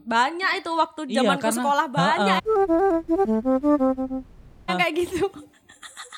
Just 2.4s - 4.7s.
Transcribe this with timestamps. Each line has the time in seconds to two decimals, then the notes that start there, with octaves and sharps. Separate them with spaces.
2.46 A4
2.56 G4
2.68 E4
2.79 G4
2.91 E4
3.08 E4
3.17 G4
3.26 A3
3.44 C4
3.62 D4
3.79 C4
3.97 C4
4.09 C4